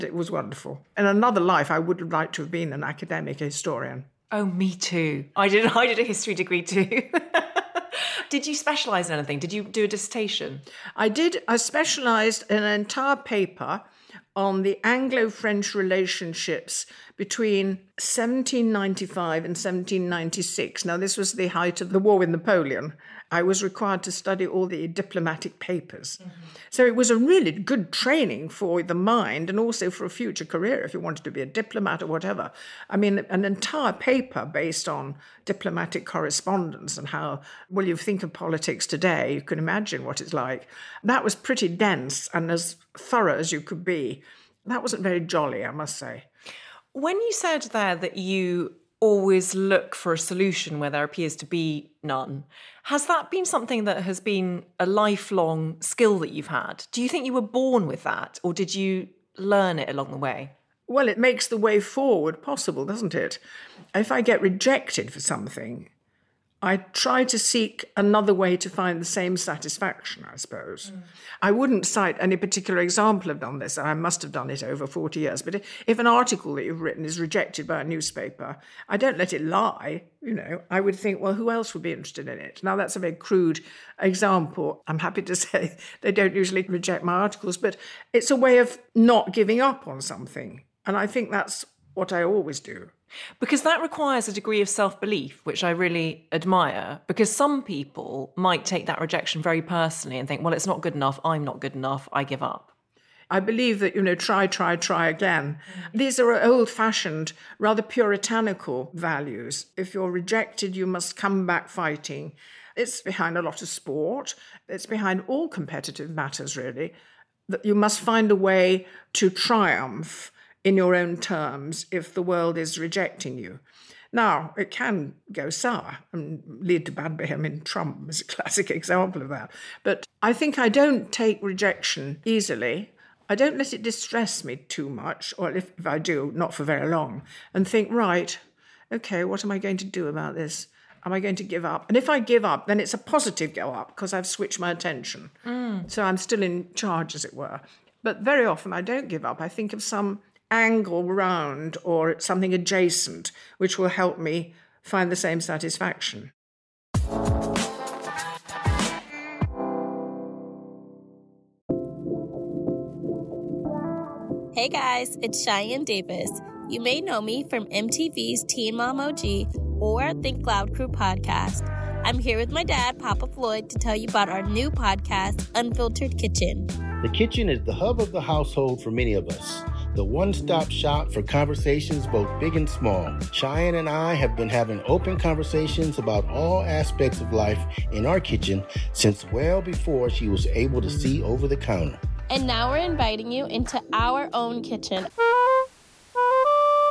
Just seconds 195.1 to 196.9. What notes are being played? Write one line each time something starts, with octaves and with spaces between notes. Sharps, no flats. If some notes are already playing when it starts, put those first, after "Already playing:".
A#4
B4
C5
B4
C5
D5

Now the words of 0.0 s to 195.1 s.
it was wonderful. In another life, I would like to have been an academic historian. Oh, me too. I did. I did a history degree too. did you specialise in anything? Did you do a dissertation? I did. I specialised in an entire paper on the Anglo French relationships between 1795 and 1796. Now, this was the height of the war with Napoleon. I was required to study all the diplomatic papers. Mm-hmm. So it was a really good training for the mind and also for a future career if you wanted to be a diplomat or whatever. I mean, an entire paper based on diplomatic correspondence and how, well, you think of politics today, you can imagine what it's like. That was pretty dense and as thorough as you could be that wasn't very jolly, I must say. When you said there that you always look for a solution where there appears to be none, has that been something that has been a lifelong skill that you've had? Do you think you were born with that, or did you learn it along the way? Well, it makes the way forward possible, doesn't it? If I get rejected for something, I try to seek another way to find the same satisfaction, I suppose. Mm. I wouldn't cite any particular example of done this. I must have done it over 40 years. But if an article that you've written is rejected by a newspaper, I don't let it lie. You know, I would think, well, who else would be interested in it? Now, that's a very crude example. I'm happy to say they don't usually reject my articles, but it's a way of not giving up on something. And I think that's what I always do. Because that requires a degree of self belief, which I really admire. Because some people might take that rejection very personally and think, well, it's not good enough. I'm not good enough. I give up. I believe that, you know, try, try, try again. These are old fashioned, rather puritanical values. If you're rejected, you must come back fighting. It's behind a lot of sport, it's behind all competitive matters, really, that you must find a way to triumph in your own terms if the world is rejecting you. Now, it can go sour and lead to bad behavior. I mean, Trump is a classic example of that. But I think I don't take rejection easily. I don't let it distress me too much, or if, if I do, not for very long, and think, right, okay, what am I going to do about this? Am I going to give up? And if I give up, then it's a positive go up because I've switched my attention. Mm. So I'm still in charge, as it were. But very often I don't give up. I think of some angle round or something adjacent, which will help me find the same satisfaction. Hey guys, it's Cheyenne Davis. You may know me from MTV's Teen Mom OG or Think Loud Crew podcast. I'm here with my dad, Papa Floyd, to tell you about our new podcast, Unfiltered Kitchen. The kitchen is the hub of the household for many of us the one stop shop for conversations both big and small. Cheyenne and I have been having open conversations about all aspects of life in our kitchen since well before she was able to see over the counter. And now we're inviting you into our own kitchen